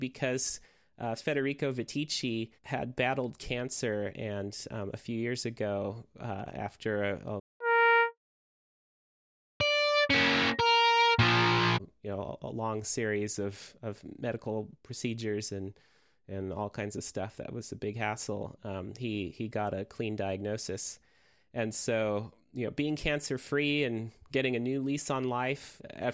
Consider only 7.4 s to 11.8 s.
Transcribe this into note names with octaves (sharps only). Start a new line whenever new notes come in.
A#4
D5
A#3 C#4
A#4
A#2 F3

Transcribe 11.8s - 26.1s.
you know a long series of, of medical procedures and and all kinds of stuff that was a big hassle, um, he he got a clean diagnosis, and so you know being cancer free and getting a new lease on life. At